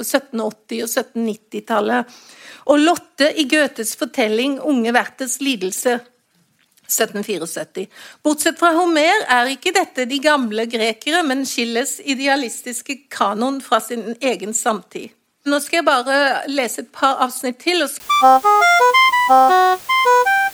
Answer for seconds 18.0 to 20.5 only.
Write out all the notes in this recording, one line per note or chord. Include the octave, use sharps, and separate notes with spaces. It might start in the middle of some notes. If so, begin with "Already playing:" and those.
D6
C4
G#4
F5
B4
C6
B5
C4
F#4
C6
B4
G5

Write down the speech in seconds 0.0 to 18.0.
1780- og 1790-tallet. Og Lotte i Goethes fortelling 'Unge Werthers lidelse'. 1774. Bortsett fra Homer er ikke dette de gamle grekere, men Schilles idealistiske kanon fra sin egen samtid. Nå skal jeg bare lese et par avsnitt til, og så